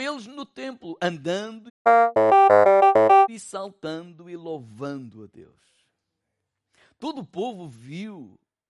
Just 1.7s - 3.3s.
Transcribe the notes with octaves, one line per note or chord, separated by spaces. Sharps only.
A#3
A2
G4
G#2
G3
G4
A2
G4